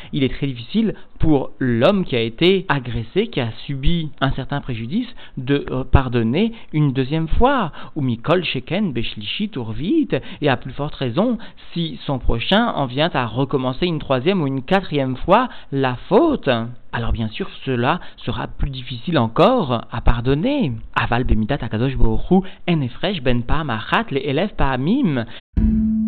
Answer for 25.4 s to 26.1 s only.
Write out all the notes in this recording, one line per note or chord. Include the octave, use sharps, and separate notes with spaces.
A3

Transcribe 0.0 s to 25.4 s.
il est très difficile pour l'homme qui a été agressé, qui a subi un certain préjudice, de euh, pardonner une deuxième fois. Ou mikol sheken beshlishi turvit, et à plus forte raison, si son prochain en vient à recommencer une troisième ou une quatrième fois la faute alors bien sûr cela sera plus difficile encore à pardonner. Aval bemitat akadosh enefresh ben pa'amachat le elef pa'amim.